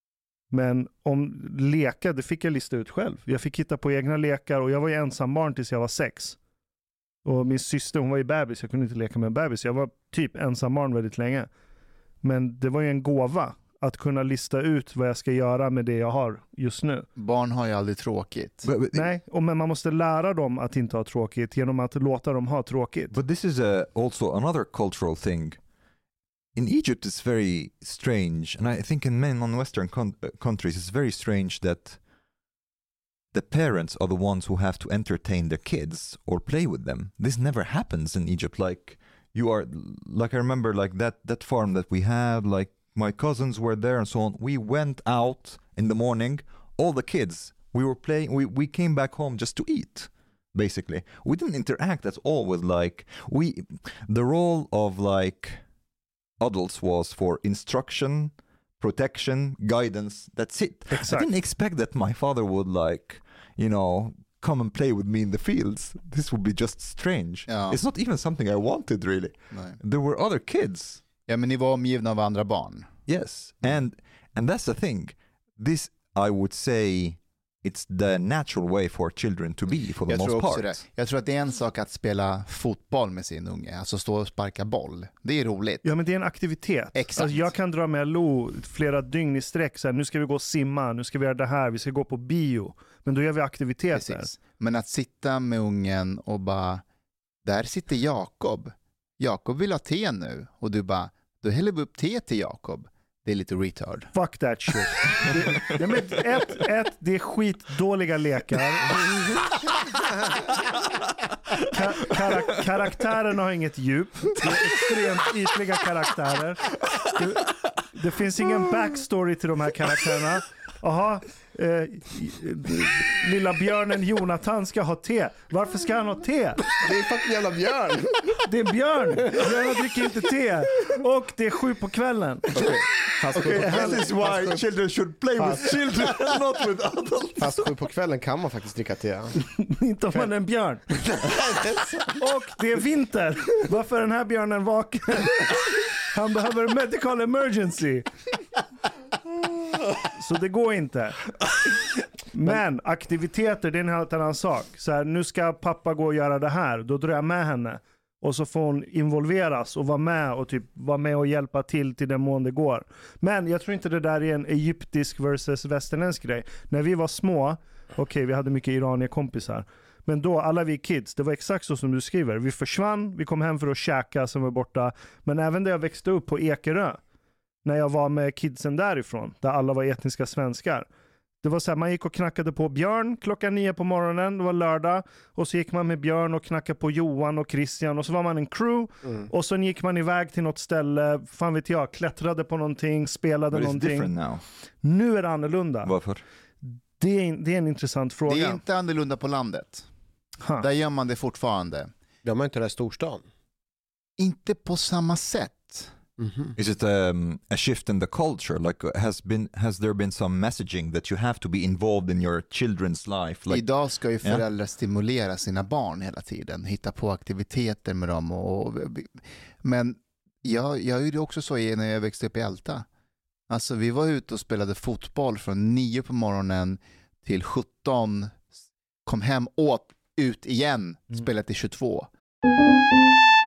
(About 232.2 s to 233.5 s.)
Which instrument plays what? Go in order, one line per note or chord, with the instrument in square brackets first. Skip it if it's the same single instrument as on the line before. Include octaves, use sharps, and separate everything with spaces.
[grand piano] B3 [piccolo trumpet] G#5
[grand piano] D4
C4
[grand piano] C4 [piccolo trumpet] A5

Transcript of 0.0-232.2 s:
Men om leka, det fick jag lista ut själv. Jag fick hitta på egna lekar och jag var ju ensambarn tills jag var sex. Och min syster, hon var ju bebis, jag kunde inte leka med en bebis. Jag var typ ensambarn väldigt länge. Men det var ju en gåva att kunna lista ut vad jag ska göra med det jag har just nu. Barn har ju aldrig tråkigt. But, but, Nej, och men man måste lära dem att inte ha tråkigt genom att låta dem ha tråkigt. but this is uh, also another cultural thing. In Egypt, it's very strange, and I think in many non-Western con- uh, countries, it's very strange that the parents are the ones who have to entertain their kids or play with them. This never happens in Egypt. Like you are, like I remember, like that that farm that we had. Like my cousins were there and so on. We went out in the morning. All the kids. We were playing. We we came back home just to eat basically we didn't interact at all with like we the role of like adults was for instruction protection guidance that's it i didn't expect that my father would like you know come and play with me in the fields this would be just strange Ja. it's not even something i wanted really Nej. there were other kids Ja, men ni var omgivna av andra barn. Yes, and and that's the thing. This I would say it's the natural way for children to be for the Jag most tror också part. det. Jag tror att det är en sak att spela fotboll med sin unge, alltså stå och sparka boll. Det är roligt. Ja men det är en aktivitet. Exakt. Alltså, jag kan dra med Lo flera dygn i sträck. Så här, nu ska vi gå och simma, nu ska vi göra det här, vi ska gå på bio. Men då gör vi aktiviteter. Precis. Men att sitta med ungen och bara, där sitter Jakob. Jakob vill ha te nu. Och du bara, då häller vi upp te till Jakob. Det är lite retard. Fuck that shit. det, ja, men ett, ett, det är skitdåliga lekar. Ka karak karaktärerna har inget djup. Det är extremt ytliga karaktärer. Det, det finns ingen backstory till de här karaktärerna. Aha, eh, lilla björnen Jonathan ska ha te. Varför ska han ha te? Det är fucking jävla björn. Det är björn. Björnar dricker inte te. Och det är sju på kvällen. This is why children should play with children and not with adults. Fast sju på kvällen kan man faktiskt dricka te. Inte om man är en björn. Och det är vinter. Varför är den här björnen vaken? Han behöver medical emergency. Så det går inte. Men aktiviteter, det är en helt annan sak. Så här, nu ska pappa gå och göra det här. Då drar jag med henne. Och så får hon involveras och vara med och typ vara med och hjälpa till till den mån det går. Men jag tror inte det där är en egyptisk versus västerländsk grej. När vi var små, okej vi hade mycket iranier-kompisar. Men då, alla vi kids, det var exakt så som du skriver. Vi försvann, vi kom hem för att käka, sen var vi borta. Men även där jag växte upp på Ekerö, när jag var med kidsen därifrån, där alla var etniska svenskar. Det var så här, man gick och knackade på Björn klockan nio på morgonen, det var lördag. Och så gick man med Björn och knackade på Johan och Christian och så var man en crew. Och sen gick man iväg till något ställe, fan vet jag, klättrade på någonting, spelade But någonting. different now. Nu är det annorlunda. Varför? Det är, det är en intressant fråga. Det är inte annorlunda på landet. Ha. Där gör man det fortfarande. De har inte det här i storstan. Inte på samma sätt. Is it um, a shift in the culture? Like, has been has there been some messaging that you have to be involved in your children's life? Like, Idag ska ju föräldrar stimulera sina barn hela tiden, hitta på aktiviteter med dem. Och, och, men jag, jag gjorde också så när jag växte upp i Älta. Alltså vi var ute och spelade fotboll från 9 på morgonen till 17, kom hem, åt, ut igen, spelade till 22.